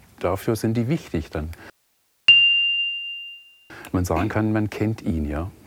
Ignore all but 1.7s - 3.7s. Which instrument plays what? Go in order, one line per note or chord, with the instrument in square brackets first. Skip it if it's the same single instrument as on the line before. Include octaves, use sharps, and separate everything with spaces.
[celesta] F7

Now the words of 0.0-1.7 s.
dafür sind die wichtig, dann